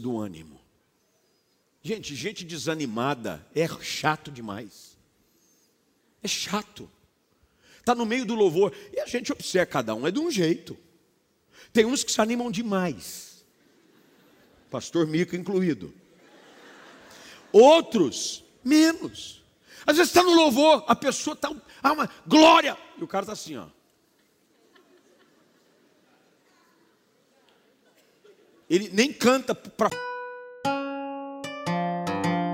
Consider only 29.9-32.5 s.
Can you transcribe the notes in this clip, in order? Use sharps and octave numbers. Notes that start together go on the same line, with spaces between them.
B4
C#4
D5
F3
G2
F3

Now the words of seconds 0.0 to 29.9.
do ânimo. Gente, gente desanimada é chato demais. É chato está no meio do louvor. E a gente observa, cada um é de um jeito. Tem uns que se animam demais, pastor Mica incluído. Outros, menos. Às vezes está no louvor, a pessoa está, ah, uma glória, e o cara está assim, ó. Ele nem canta para